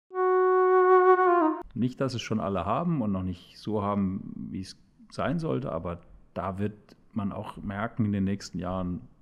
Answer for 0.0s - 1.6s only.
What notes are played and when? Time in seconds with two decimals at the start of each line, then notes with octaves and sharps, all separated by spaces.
0.13 F#4
1.16 F#4
1.28 F4
1.41 D#4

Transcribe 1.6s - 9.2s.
Nicht, dass es schon alle haben und noch nicht so haben, wie es sein sollte, aber da wird man auch merken, in den nächsten Jahren